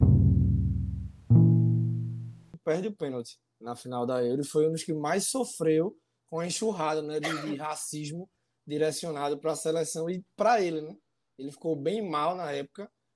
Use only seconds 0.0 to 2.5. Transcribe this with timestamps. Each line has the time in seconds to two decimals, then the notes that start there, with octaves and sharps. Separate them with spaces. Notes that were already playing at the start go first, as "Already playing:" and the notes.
0.01 C#2 F#2 A2 C3
1.30 A#2 E3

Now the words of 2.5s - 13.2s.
perde o pênalti na final da Euro. Foi um dos que mais sofreu com a enxurrada né, de, de racismo direcionado para a seleção e para ele, né? Ele ficou bem mal na época